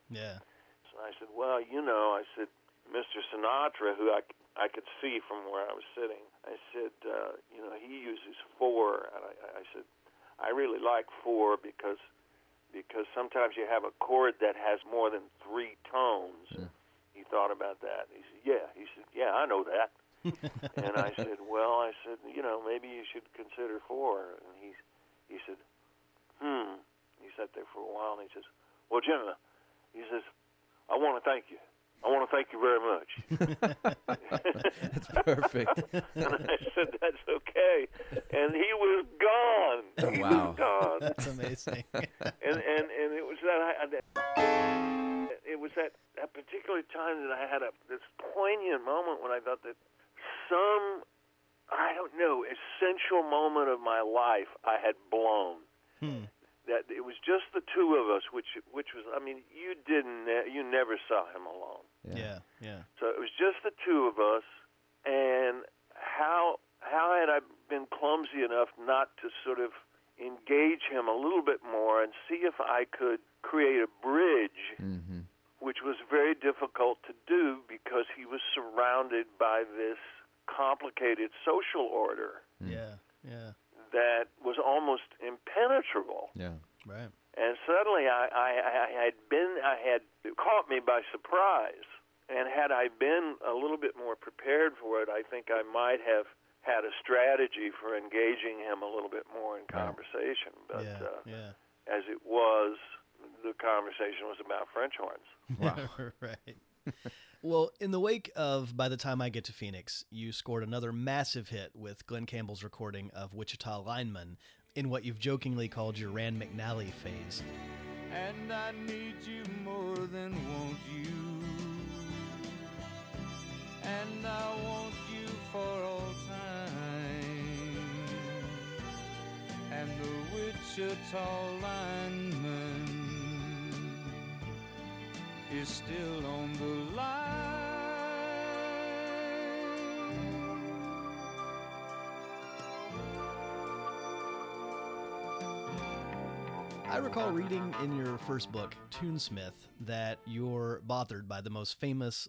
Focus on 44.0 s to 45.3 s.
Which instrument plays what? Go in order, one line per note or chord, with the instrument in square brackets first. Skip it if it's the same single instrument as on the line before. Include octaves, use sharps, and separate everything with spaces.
[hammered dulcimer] C#5 F5 B5
[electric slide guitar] C4 A5 [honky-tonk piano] D#4 G#4 A4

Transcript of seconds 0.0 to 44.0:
Yeah. So I said, well, you know, I said, Mr. Sinatra, who I, I could see from where I was sitting, I said, uh, you know, he uses four, and I, I said, I really like four because because sometimes you have a chord that has more than three tones. He thought about that. He said, yeah. He said, yeah, I know that. and I said, well, I said, you know, maybe you should consider four. And he he said, hmm. He sat there for a while, and he says, well, Jim, uh, he says, I want to thank you. I want to thank you very much. That's perfect. and I said, that's okay. And he was gone. He Wow. was gone. That's amazing. and and and it was that I